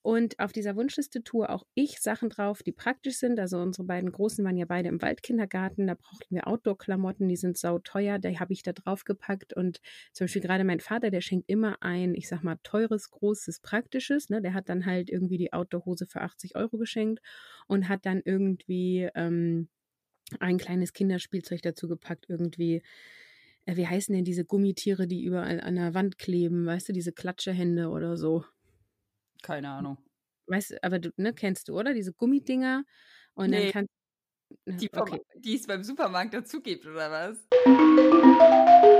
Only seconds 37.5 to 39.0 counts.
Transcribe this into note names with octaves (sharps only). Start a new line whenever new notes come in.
B4
C4
D#4
C5
E4
C4
E5
G5
F5
G#4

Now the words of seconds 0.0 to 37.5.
Und auf dieser Wunschliste tue auch ich Sachen drauf, die praktisch sind. Also unsere beiden Großen waren ja beide im Waldkindergarten. Da brauchten wir Outdoor-Klamotten, die sind sau teuer. Da habe ich da drauf gepackt. Und zum Beispiel gerade mein Vater, der schenkt immer ein, ich sag mal, teures, großes, praktisches. Ne? Der hat dann halt irgendwie die Outdoor-Hose für 80 Euro geschenkt und hat dann irgendwie ähm, ein kleines Kinderspielzeug dazu gepackt, irgendwie äh, wie heißen denn diese Gummitiere, die überall an der Wand kleben, weißt du, diese Klatschehände oder so? Keine Ahnung. Weißt du, aber du, ne, kennst du, oder? Diese Gummidinger. Und nee. dann kannst die, vom, okay. die es beim Supermarkt dazu gibt, oder was?